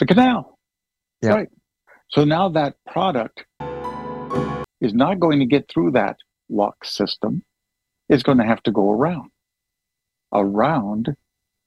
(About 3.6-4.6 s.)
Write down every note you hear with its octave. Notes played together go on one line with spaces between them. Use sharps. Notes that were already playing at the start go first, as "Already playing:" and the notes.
Already playing: D2 C#3 E3 B3 A5
B5
D2 C#3 E3 G3 B3 C#6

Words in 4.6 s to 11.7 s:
is not going to get through that lock system. is going to have to go around, around